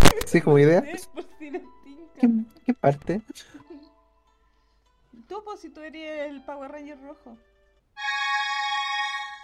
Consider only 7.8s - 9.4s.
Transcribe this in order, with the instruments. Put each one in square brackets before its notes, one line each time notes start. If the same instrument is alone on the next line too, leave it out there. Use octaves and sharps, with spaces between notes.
[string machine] G#5 C#6 G#6 A#6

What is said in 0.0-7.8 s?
Sí, como idea. tinca. ¿Qué, qué parte? Tú, pues, si tú eres el Power Ranger rojo.